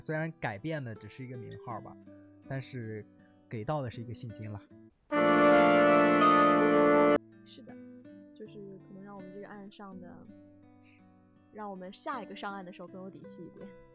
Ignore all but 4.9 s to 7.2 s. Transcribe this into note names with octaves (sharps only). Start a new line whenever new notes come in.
A#2 F3 A3 D4
F5
E5
D#5
A4